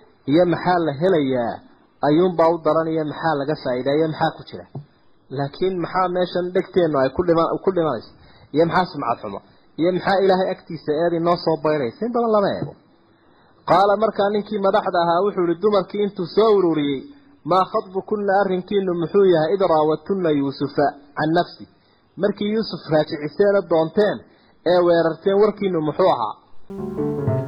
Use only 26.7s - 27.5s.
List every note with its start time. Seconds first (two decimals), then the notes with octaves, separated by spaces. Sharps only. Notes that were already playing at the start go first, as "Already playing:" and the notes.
Already playing: G3
26.78 D2
26.97 D3 A3
27.18 C#3
27.27 C3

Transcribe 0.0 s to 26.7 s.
iyo maxaa la helayaa ayuunbaa u daran iyo maxaa laga faa'iideeyo maxaa ku jira. Laakiin maxaa meeshan dhegteennu ay ku dhima ku dhimanayso? Iyo maxaa sumcad xumo? Iyo maxaa ilaahay agtiisa eedi noo soo baynaysa in badan lama eego qaala markaa ninkii madaxda ahaa wuxuu ihi dumarkii intuu soo ururiyey maa khadbukunna arrinkiinu muxuu yahay id raawadtunna yuusufa can nafsi. Markii yuusuf raajiciseena doonteen ee weerarteen warkiinu muxuu ahaa